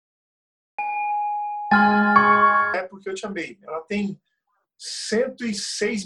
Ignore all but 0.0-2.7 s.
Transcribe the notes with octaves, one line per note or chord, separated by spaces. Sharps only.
G#5
G#3 G#5 C6 F6 A6
C6 C#6 G#6